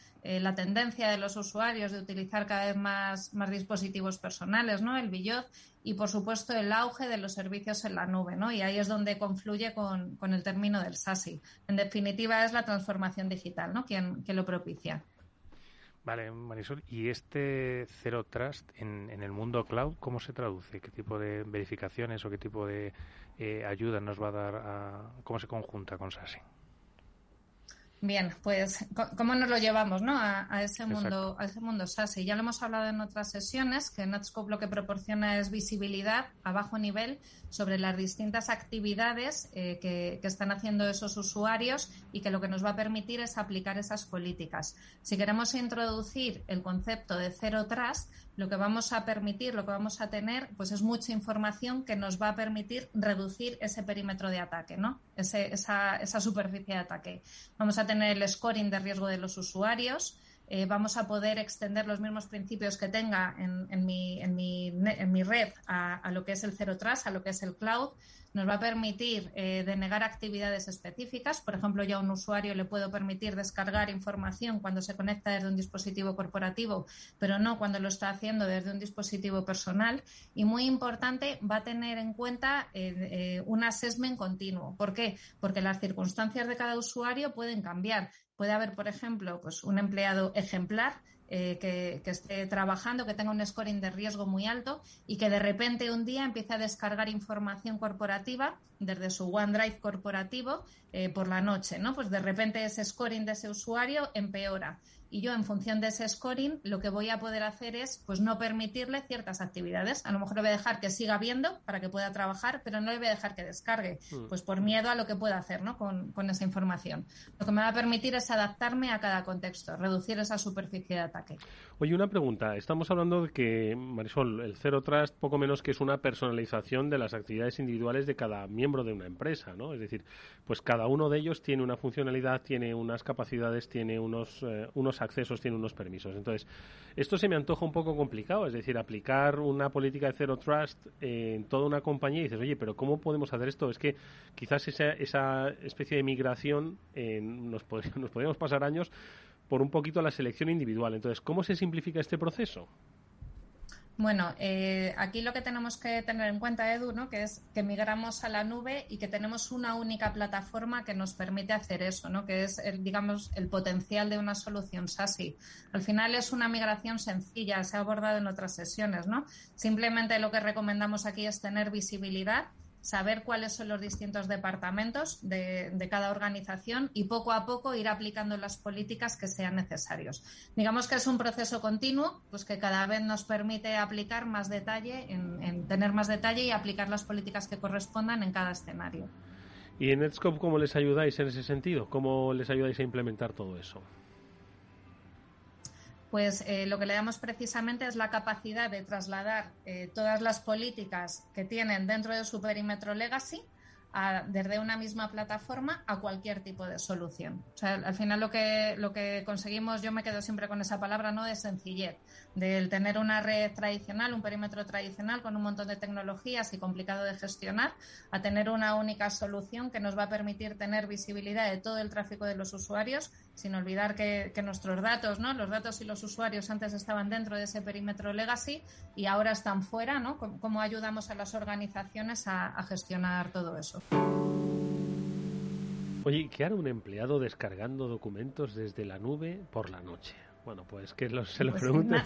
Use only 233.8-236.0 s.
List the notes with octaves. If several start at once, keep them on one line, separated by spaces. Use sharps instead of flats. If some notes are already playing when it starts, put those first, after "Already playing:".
G2 D3 F#3 A3